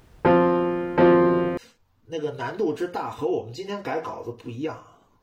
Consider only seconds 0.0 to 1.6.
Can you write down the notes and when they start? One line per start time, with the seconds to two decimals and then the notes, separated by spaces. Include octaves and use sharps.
0.25 F3 C4 F4
0.98 F3 C4 F4